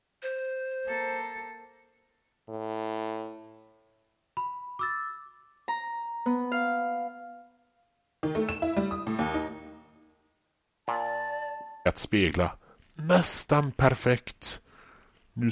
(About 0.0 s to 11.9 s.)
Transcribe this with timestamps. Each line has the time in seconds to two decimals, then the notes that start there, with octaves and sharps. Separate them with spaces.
0.23 C5
0.86 A#3 A4
2.49 A2
4.37 B5
4.79 D6 E6 A6
5.68 A#5
6.26 B3
6.52 F5
8.23 D#3
8.35 A3
8.49 E7
8.62 E4
8.77 G3
8.91 D#6
9.07 A2
9.19 D#2
9.34 D#4
10.88 A#2 D5 A5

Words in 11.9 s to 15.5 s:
att spegla nästan perfekt. Nu